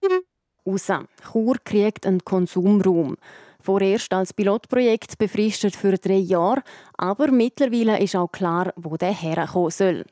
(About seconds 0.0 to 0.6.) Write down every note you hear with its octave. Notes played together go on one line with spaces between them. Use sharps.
G4
F#4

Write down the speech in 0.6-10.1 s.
raus. Chur kriegt einen Konsumraum. Vorerst als Pilotprojekt befristet für drei Jahre, aber mittlerweile ist auch klar, wo der herkommen soll.